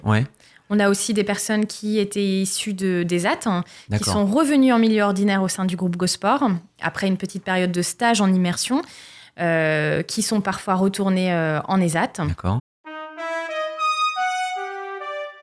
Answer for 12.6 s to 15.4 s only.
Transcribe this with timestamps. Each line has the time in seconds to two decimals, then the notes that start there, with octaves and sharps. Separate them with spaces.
12.86 D#4
13.18 E4
13.49 D#5
13.79 D#6
14.17 F#5
14.58 G4
15.01 D5